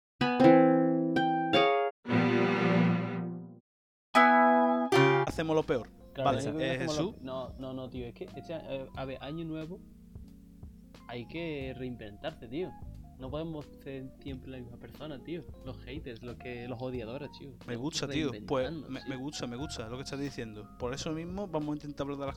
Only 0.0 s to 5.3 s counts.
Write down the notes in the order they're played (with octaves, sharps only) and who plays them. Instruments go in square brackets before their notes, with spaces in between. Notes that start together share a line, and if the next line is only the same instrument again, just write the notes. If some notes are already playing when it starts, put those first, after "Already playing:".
[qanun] B3 G#5 B5
E3 C4
G5
G#4 A#4 C#5 F5
[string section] A#2 F3 G3 B3
[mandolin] B3 E4 E6 [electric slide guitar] G#5
[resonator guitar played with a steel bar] C#3 F4 G4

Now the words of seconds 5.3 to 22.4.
hacemos lo peor. Claro, vale, eh, lo- Jesús. No, no, no, tío. Es que, este, eh, a ver, año nuevo hay que reinventarse, tío. No podemos ser siempre la misma persona, tío. Los haters, los que los odiadores, tío. Me gusta, tío. Pues me, gusta, me gusta lo que estás diciendo. Por eso mismo vamos a intentar hablar de las